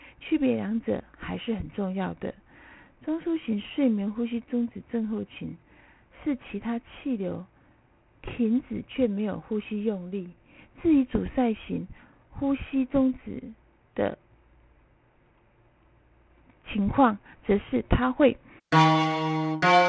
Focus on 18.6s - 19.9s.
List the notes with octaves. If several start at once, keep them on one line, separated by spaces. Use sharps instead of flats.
D#3
F3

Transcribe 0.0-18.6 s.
区别两者还是很重要的。中枢型睡眠呼吸中止症候群是其他气流停止却没有呼吸用力；至于阻塞型呼吸中止的情况，则是它会